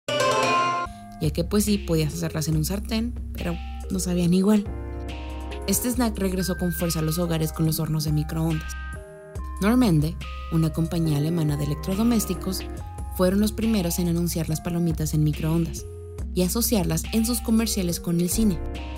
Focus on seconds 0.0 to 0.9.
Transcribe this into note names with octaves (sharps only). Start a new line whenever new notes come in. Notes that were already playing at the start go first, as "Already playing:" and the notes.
D4
C5
A4
F4